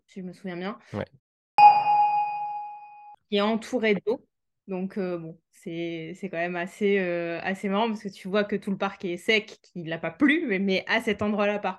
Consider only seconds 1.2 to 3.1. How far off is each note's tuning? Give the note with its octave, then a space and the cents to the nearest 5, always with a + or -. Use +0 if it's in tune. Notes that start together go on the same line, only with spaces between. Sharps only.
G#5 +0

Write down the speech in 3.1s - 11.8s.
qui est entouré d'eau. Donc, euh, bon, c'est quand même assez, euh, assez marrant parce que tu vois que tout le parc est sec, qu'il n'a pas plu, mais, mais à cet endroit-là, par